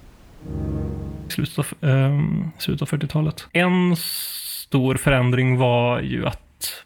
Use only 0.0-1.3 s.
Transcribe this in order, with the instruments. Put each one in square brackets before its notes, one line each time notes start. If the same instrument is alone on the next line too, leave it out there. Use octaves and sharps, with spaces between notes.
[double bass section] C#2 F#2 D#3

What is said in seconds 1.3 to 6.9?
slutet av, um, slutet av 40-talet. En stor förändring var ju att